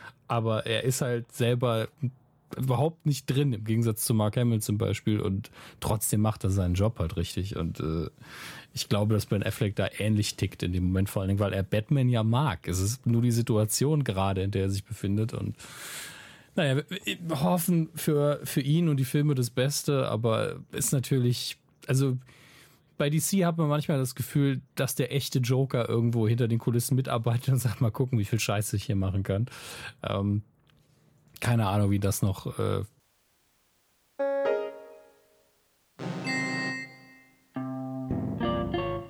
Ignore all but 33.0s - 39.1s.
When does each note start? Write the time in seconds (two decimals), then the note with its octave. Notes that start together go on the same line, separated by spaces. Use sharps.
34.19 C#4
34.45 G#4 A#4 D#5
35.99 C3 D#3 F3 F#3
36.25 C4 A#6 C7 E7
37.56 C3
38.11 E2 G#2 B2
38.40 G1 C2 F2 A#3 F4 D5
38.74 G#1 F4 C#5